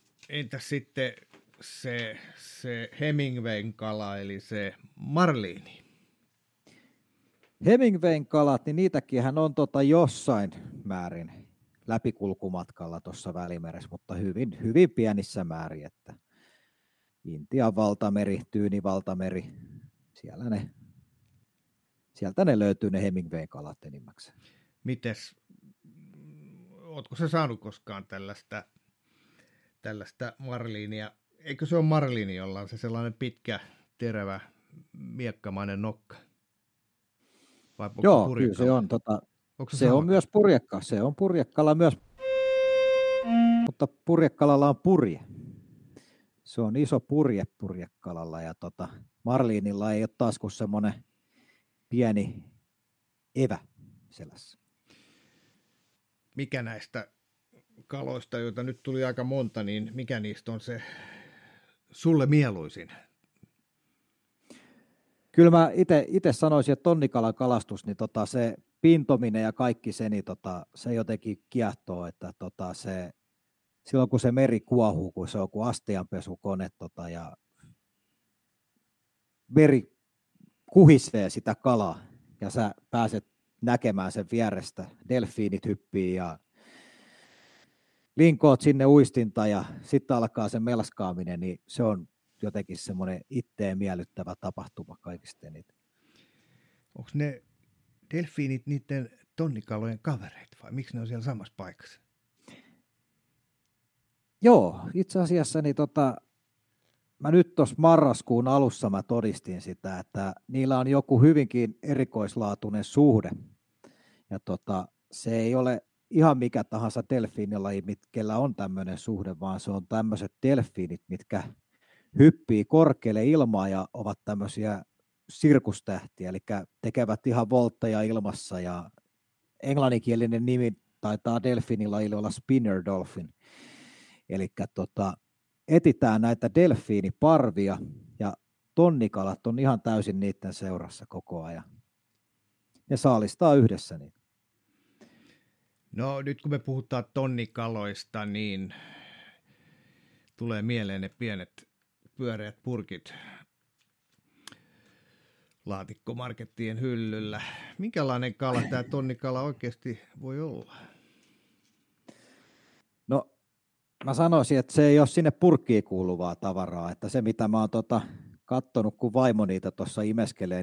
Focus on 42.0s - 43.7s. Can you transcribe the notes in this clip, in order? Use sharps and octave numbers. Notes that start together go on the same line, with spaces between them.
C5
A#3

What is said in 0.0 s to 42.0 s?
Entä sitten se, se Hemingwayn kala, eli se marliini? Hemingwayn kalat, niin niitäkin hän on tota jossain määrin läpikulkumatkalla tuossa välimeressä, mutta hyvin, hyvin pienissä määrin, että Intian valtameri, Tyyni valtameri, siellä ne, sieltä ne löytyy ne Hemingwayn kalat enimmäkseen. Mites, ootko se saanut koskaan tällaista, tällaista marliinia? Eikö se ole marliini, jolla on se sellainen pitkä, terävä, miekkamainen nokka? Vai Joo, kyllä se on. Tota, se, se on myös purjekka. Se on purjekkala myös,